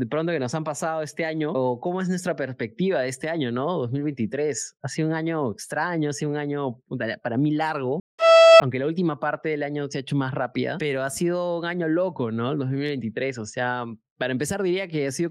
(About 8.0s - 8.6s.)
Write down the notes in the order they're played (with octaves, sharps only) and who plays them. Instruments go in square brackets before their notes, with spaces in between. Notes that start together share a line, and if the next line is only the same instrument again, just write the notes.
[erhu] E5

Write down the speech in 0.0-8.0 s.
pronto que nos han pasado este año o cómo es nuestra perspectiva de este año, ¿no? 2023. Ha sido un año extraño, ha sido un año para mí largo,